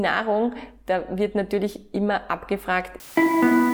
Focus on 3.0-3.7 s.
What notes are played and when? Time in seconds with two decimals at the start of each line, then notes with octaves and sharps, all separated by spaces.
3.17 E4
3.42 B3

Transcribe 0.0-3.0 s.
Nahrung. Da wird natürlich immer abgefragt,